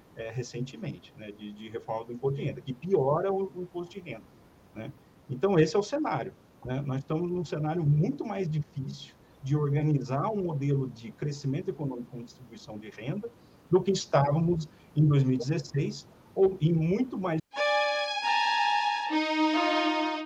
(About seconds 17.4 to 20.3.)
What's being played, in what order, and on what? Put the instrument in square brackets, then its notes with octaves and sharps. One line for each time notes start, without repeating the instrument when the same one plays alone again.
[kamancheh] D5 [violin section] G#5
[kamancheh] A5 A#5
[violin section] D#4
[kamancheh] F4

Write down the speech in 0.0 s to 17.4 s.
é, recentemente, né, de, de, reforma do imposto de renda, que piora o, o imposto de renda. Né? Então, esse é o cenário. Né? Nós estamos num cenário muito mais difícil de organizar um modelo de crescimento econômico com distribuição de renda do que estávamos em 2016, ou e muito mais